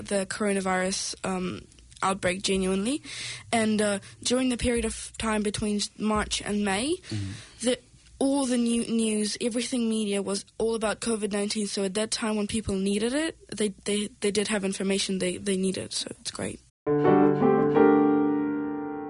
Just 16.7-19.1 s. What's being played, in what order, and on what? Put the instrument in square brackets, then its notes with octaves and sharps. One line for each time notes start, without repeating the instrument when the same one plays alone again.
[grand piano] D3
G3 D4 F#4 A4
D3
A3 C4 G4
D3
A3 D4 G4 A#4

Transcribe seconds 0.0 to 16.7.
the coronavirus um, outbreak genuinely, and uh, during the period of time between March and May, the all the new news, everything media was all about COVID nineteen. So at that time, when people needed it, they they, they did have information they, they needed. So it's great.